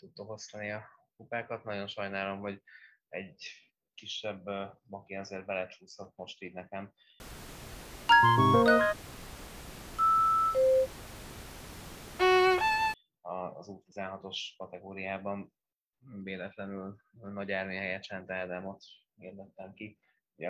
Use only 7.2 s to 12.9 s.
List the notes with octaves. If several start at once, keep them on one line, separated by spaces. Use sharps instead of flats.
A#5 F6 G#6
A#2 C6
G#2 C3 C#6
A#3 A#4 C5
D#5 D#6 F#6
C6 F6 G#6
E6
C5
F#4
A5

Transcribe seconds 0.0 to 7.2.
tudtok osztani a kupákat. Nagyon sajnálom, hogy egy kisebb maki azért belecsúszott most így nekem